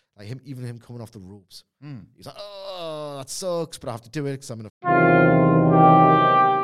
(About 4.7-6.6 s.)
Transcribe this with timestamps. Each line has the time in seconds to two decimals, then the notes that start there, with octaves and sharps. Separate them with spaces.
4.85 E2 C3 D#3 F#3 F4
5.68 G4